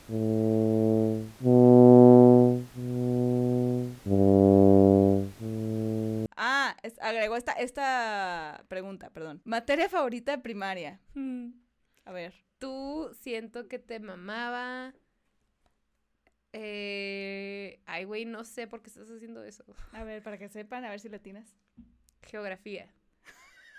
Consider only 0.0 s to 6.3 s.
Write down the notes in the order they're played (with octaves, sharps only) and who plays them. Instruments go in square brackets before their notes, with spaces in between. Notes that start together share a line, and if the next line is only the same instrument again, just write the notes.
[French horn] A2
B2
B2
G2
A2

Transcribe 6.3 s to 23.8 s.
Ah, es- agregó esta, esta pregunta, perdón. Materia favorita de primaria. Mm. A ver. Tú siento que te mamaba. Eh... Ay, güey, no sé por qué estás haciendo eso. A ver, para que sepan, a ver si latinas. Geografía.